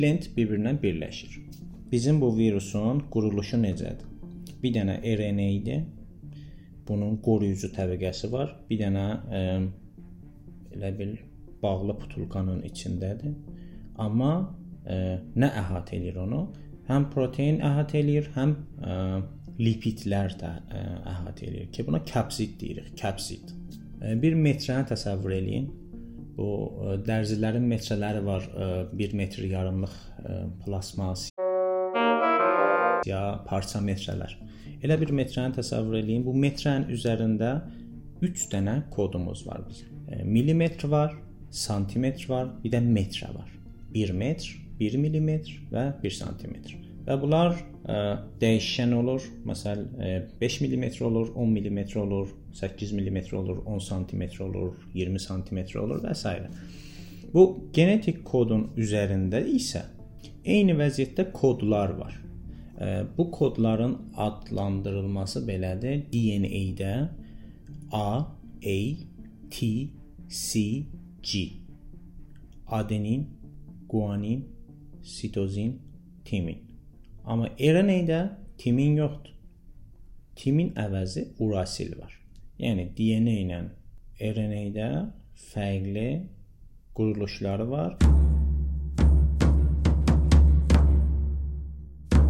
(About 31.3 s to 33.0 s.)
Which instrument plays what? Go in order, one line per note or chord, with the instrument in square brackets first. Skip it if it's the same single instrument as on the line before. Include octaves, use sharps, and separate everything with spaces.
[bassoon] F#3
[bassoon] D#2 [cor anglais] A#3
[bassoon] A#3 [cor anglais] E4
[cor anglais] F3 [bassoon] F#3
[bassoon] G2
A#3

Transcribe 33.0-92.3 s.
ya parça metrələr. Elə bir metrəni təsəvvür eləyin. Bu metrənin üzərində 3 dənə kodumuz var bizim. Millimetr var, santimetr var, bir də metrə var. 1 metr, 1 millimetr və 1 santimetr. Və bunlar ə, e, dəyişən olur. Məsəl ə, 5 mm olur, 10 mm olur, 8 mm olur, 10 sm olur, 20 sm olur və s. Bu genetik kodun üzərində isə eyni vəziyyətdə kodlar var. Ə, e, bu kodların adlandırılması belədir. DNA-də A, A, T, C, G. Adenin, guanin, sitozin, timin. Amma RNA-də timin yoxdur. Timin əvəzi urasil var. Yəni DNA ilə RNA-də fərqli quruluşları var.